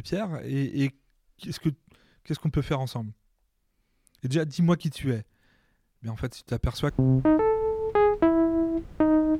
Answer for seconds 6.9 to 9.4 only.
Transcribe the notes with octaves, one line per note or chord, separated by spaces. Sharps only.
C3
D#4
A4
G#4
E4
D#4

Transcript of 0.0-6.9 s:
Pierre, et, qu'est-ce que qu'est-ce qu'on peut faire ensemble? Et déjà, dis-moi qui tu es. Mais en fait, tu t'aperçois